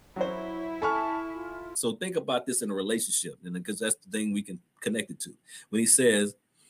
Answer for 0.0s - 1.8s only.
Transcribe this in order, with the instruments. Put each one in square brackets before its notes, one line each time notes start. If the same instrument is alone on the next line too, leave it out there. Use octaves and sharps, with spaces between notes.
[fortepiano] F#3 F#4 C5 [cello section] E4 [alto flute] C#5
[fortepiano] A4 [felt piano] G#5 C#6 F6 [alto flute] A5
[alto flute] F4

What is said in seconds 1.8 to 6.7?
So think about this in a relationship, and because that's the thing we can connect it to. When he says,